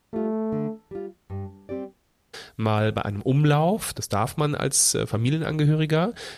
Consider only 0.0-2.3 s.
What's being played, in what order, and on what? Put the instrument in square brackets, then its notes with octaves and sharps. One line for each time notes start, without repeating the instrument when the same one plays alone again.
[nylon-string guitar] G3 F4 [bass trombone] A3
[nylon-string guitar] D3
G3 F4
G2
G3 C4 G4 D5